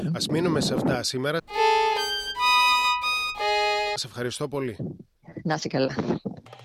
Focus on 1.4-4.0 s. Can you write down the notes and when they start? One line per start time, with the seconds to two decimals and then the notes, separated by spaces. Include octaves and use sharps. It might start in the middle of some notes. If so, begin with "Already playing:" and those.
1.51 G#4 A4
1.99 G6
2.37 B5 D#6
3.03 D#6
3.37 G#4 D#5